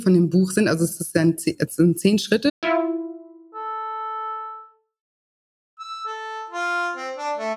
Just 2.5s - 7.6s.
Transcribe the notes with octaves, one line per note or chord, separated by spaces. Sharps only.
E4 F4
A4
E6
A4
F4
C4
D4
A3